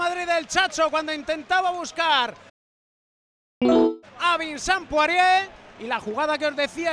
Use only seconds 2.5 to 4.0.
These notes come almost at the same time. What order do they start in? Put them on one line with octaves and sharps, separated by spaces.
B3 F#4 E5 E4 A4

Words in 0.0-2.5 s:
Madrid del Chacho cuando intentaba buscar